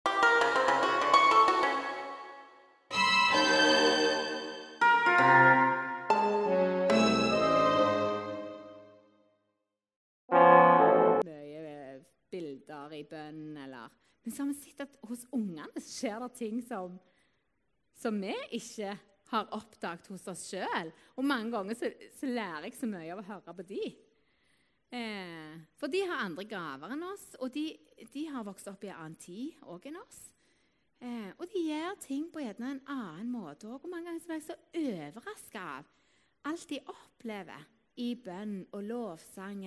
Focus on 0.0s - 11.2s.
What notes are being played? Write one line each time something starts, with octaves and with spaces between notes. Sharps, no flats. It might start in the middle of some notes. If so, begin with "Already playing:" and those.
G4
A#4
C#3
C4
C#3
F#4
D3
C#6
A4
F#4
C#4
B5 C6 E6
D#2 A5 G6
A#4
F4
C3
G#3 A5
F#3 C#4
C2 A3 G#5 E6
A1 D4 C5 D#5
G#2
F3 B3 C#4
A1 B2 A4